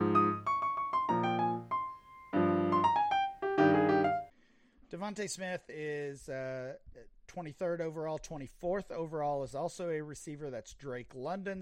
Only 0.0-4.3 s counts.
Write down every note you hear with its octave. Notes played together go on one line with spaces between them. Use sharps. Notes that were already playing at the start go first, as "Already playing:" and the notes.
Already playing: G#2 F3
D#6
C#6
C#6
C#6
C6
A#2 F3 A#5
G5
G#5
C6
G2 F3
C6
A#5
G#5
G5
G4
G2 D#3 G4
G#4
G4
F5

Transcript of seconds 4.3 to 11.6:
DeVonta Smith is uh, 23rd overall. 24th overall is also a receiver. That's Drake London.